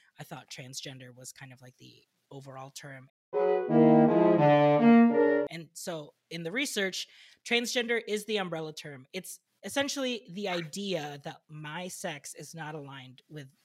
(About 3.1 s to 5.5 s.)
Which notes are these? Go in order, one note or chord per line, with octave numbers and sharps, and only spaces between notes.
F#3 G#4 B4
D#3 A#3 E4
F3 G#3 E4
D3
A#3
C#3 D4 A#4